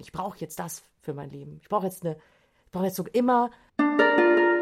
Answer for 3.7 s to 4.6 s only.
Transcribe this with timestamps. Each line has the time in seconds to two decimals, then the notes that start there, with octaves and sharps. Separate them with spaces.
3.79 D4
3.99 A#4 D5
4.18 F4
4.37 A#4